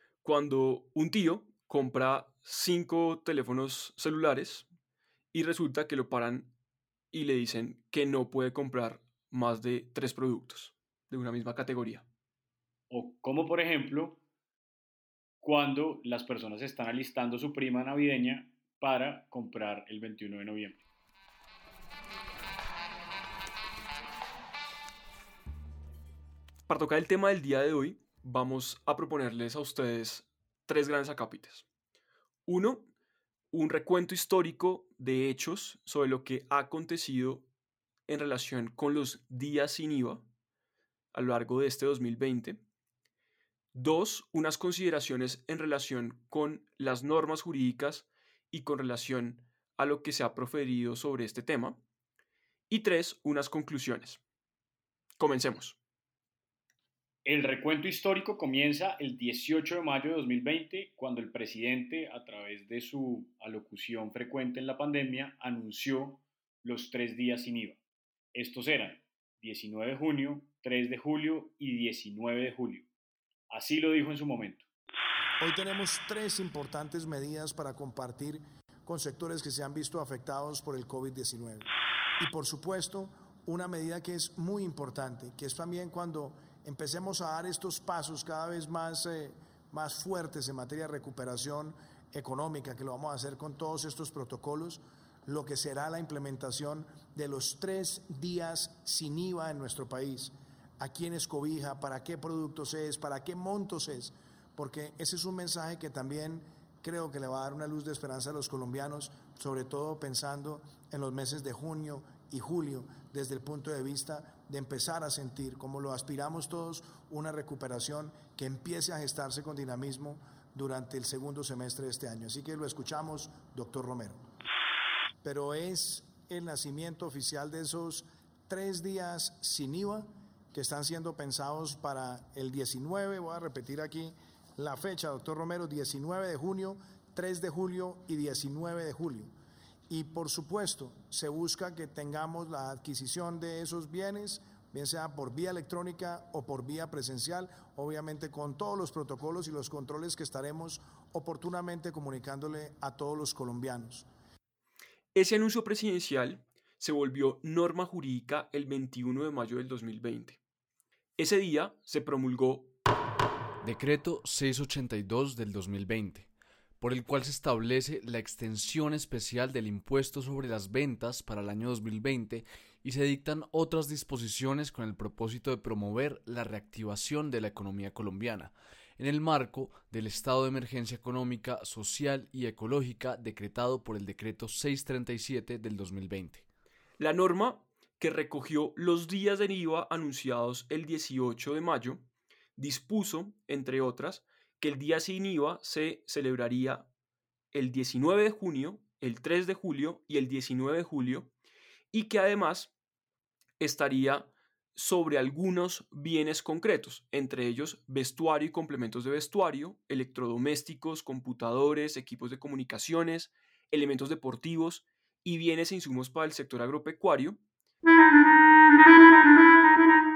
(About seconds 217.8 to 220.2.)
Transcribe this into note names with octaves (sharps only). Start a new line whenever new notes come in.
E4
D#4
D4
D#4
D4
D#4
E4
E4
D#4
D4
E4
D#4
E4
D#4